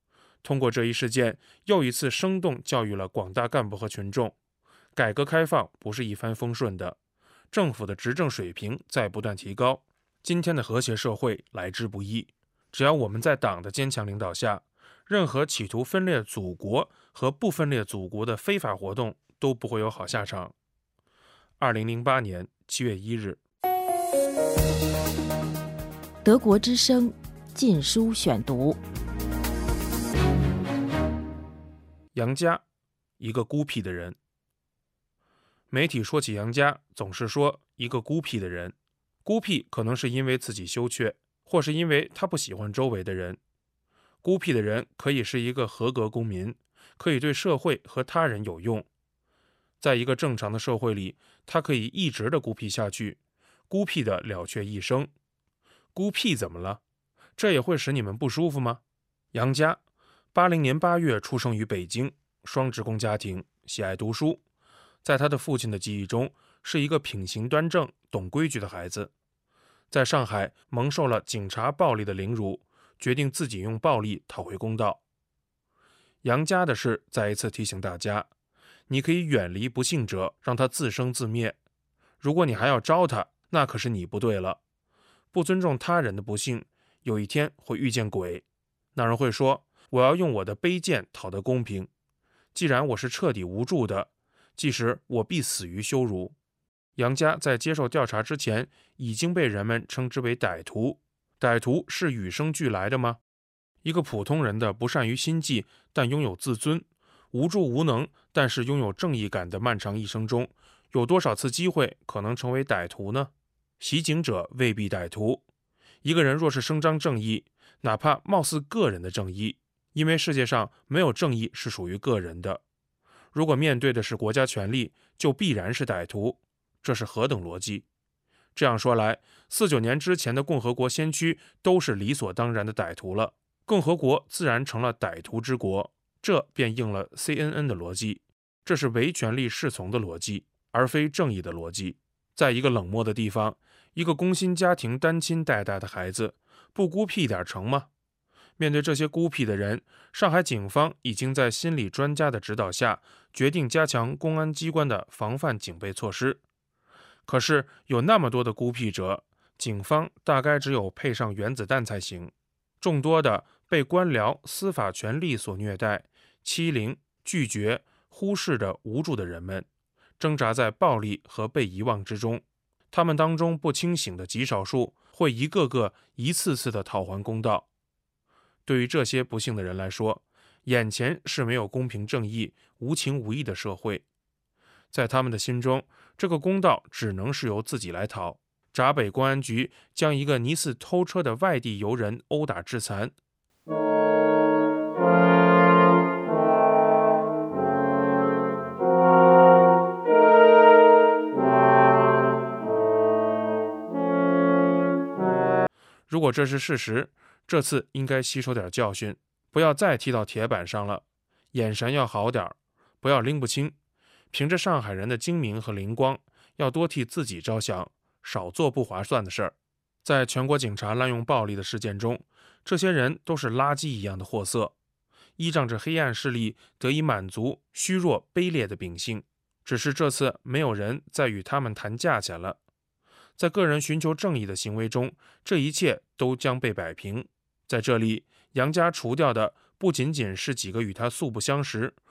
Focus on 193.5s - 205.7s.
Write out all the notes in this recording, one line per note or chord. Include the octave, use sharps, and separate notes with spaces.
D#3 A3 D#4 A#4 C#5
F3 A3 C#4 F4 A#4
D#3 A3 C4
F#2 C#3 A3 C4
F3 C4 F#4 A#4
A3 D#4 A#4
C3 F#3 A3 C4
A2 A3 D#4
F3 A3 C#4
C3 D#3 F#3